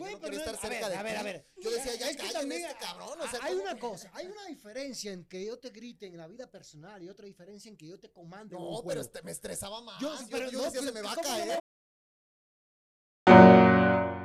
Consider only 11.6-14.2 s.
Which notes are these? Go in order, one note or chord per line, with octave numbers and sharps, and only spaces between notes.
F#2 A#2 F#3